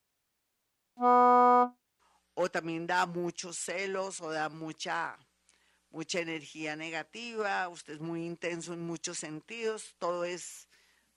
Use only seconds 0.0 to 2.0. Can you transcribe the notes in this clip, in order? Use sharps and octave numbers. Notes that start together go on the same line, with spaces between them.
B3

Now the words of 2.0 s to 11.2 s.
o también da muchos celos o da mucha mucha energía negativa, usted es muy intenso en muchos sentidos, todo es,